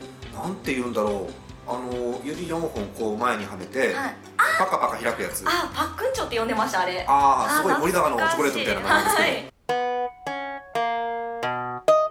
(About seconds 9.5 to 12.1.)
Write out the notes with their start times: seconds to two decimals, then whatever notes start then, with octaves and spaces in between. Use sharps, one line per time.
9.69 B3
10.27 C#4
10.75 A#3
11.43 B2
11.88 D#5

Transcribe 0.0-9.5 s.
なんて言うんだろう。あの指4本こう前にはめて、はい。パカパカ開くやつ。あパックンチョって呼んでましたあれ。ああすごいあ森永のチョコレートみたいな感じです